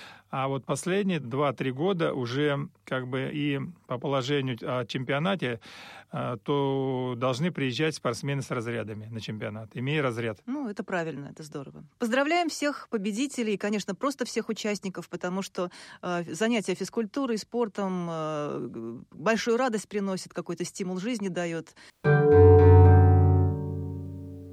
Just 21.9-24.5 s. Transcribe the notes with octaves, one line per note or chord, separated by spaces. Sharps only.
D3 G3 G4
F#2
F#2
G3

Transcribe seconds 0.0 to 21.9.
А вот последние 2-3 года уже как бы и по положению о чемпионате, а, то должны приезжать спортсмены с разрядами на чемпионат, имея разряд. Ну, это правильно, это здорово. Поздравляем всех победителей и, конечно, просто всех участников, потому что э, занятия физкультурой, спортом большую радость приносит, какой-то стимул жизни дает.